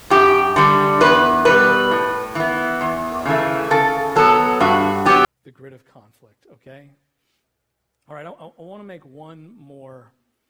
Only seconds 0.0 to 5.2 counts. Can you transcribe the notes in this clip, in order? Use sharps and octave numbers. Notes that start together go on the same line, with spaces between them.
F#2 G4
D3 G3
E2 B4
B2 G3 B4
A2
E3 B3
E2
C#3 E3 A3
C#3 A4
F#3 B3 A4
G2 F#4
F#3 B3 G4